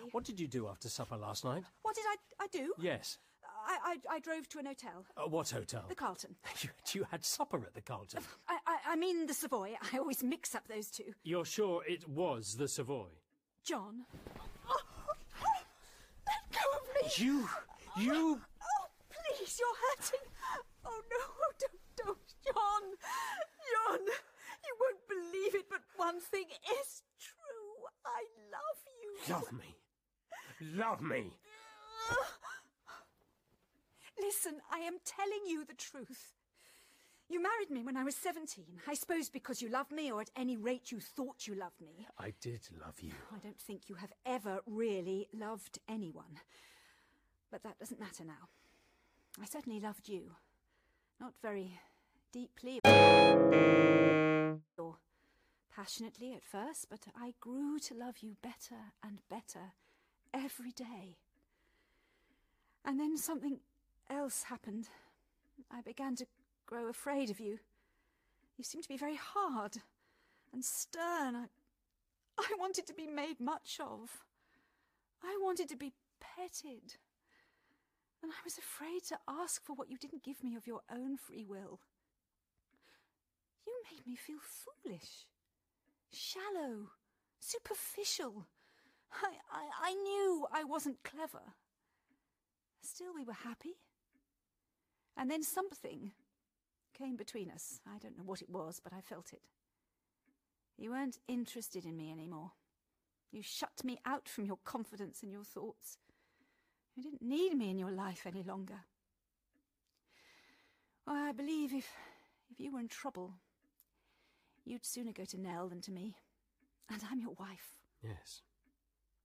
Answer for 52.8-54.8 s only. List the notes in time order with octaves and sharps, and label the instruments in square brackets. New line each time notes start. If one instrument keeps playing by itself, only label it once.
[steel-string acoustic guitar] G#2 C#3 E3 [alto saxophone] G#5
[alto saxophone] D#3